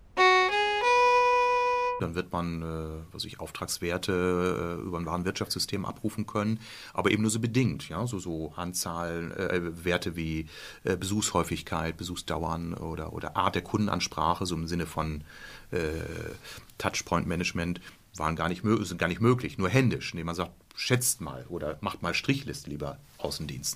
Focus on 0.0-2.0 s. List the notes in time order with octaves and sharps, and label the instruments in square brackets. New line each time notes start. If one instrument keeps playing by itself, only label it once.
[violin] F#4
G#4
B4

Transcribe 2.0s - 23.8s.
Dann wird man, äh, was ich, Auftragswerte äh, über ein Warenwirtschaftssystem abrufen können, aber eben nur so bedingt, ja, so so Anzahlen, äh, Werte wie äh, Besuchshäufigkeit, Besuchsdauern oder oder Art der Kundenansprache, so im Sinne von äh, Touchpoint-Management waren gar nicht, sind gar nicht möglich, nur händisch, indem man sagt, schätzt mal oder macht mal Strichliste, lieber Außendienst.